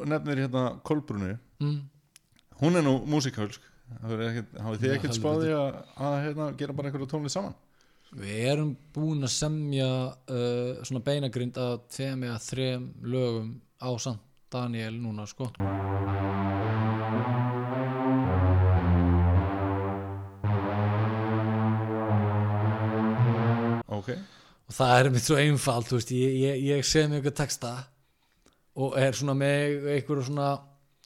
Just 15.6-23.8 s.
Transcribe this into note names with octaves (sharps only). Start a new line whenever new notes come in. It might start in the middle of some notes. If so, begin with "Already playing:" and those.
Already playing: G2
G2
A2
B2
C3
F#2
E2
F2
G2
G#2
G2
G#2
A2
G#2
A2
B2
A#2
A2
A#2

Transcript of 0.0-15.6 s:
nefnir hérna Kolbrunu mm. hún er nú músikölsk hafið þið Já, ekkert spáði að, að hérna, gera bara einhverju tónlist saman Við erum búin að semja uh, svona beinagrind að tveim eða þrem lögum á Sant Daniel núna sko.